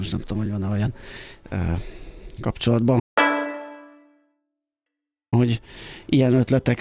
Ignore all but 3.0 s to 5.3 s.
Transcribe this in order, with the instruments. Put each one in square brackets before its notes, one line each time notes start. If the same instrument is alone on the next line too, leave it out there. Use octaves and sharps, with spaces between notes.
[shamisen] D4 E4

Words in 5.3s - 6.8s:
hogy ilyen ötletek